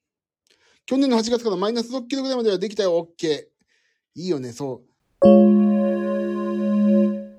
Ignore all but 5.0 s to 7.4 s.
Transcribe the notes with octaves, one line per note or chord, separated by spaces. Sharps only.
G#3 F4 C#5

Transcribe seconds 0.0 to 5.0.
去年の8月からマイナス6キロぐらいまではできたよ、OK。いいよね、そう。